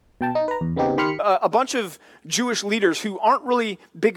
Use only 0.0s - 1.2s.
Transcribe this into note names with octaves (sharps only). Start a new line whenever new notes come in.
B2 G5 A5
D#4
B4 A#5
E2
C#3 B3 C4 D#4 G4
D#3 G4 B5 C6 F6 C#7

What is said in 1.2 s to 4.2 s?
a, a, bunch of Jewish leaders who aren't really big